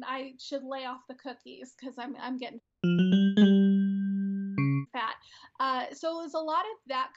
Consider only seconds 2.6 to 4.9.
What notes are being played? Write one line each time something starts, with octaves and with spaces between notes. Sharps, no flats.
F3
F#3
G3
G#3
G3
C#3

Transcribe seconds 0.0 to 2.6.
I should lay off the cookies because I'm I'm getting